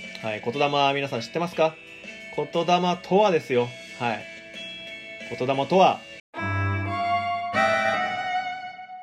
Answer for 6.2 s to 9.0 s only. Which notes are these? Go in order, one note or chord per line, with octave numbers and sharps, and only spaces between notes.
G2 E4
F5 C#6
D#5 E5 G5 F#6 A6 A#6
F#5